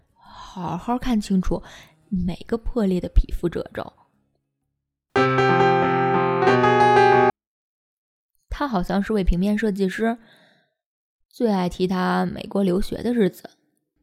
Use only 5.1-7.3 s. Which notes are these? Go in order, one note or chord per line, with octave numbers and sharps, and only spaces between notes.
C3 G4
G4
F3
G4
C3
F3
F#4
B2 G4
G#4
G#4
G4
B2